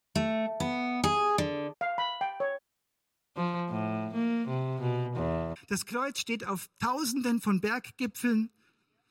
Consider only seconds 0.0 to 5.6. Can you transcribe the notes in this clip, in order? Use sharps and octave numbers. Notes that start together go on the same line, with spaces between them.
A3
B3
G#4
D3
F5
B5
G5
C#5
F3
A2
A#3
C3
B2
E2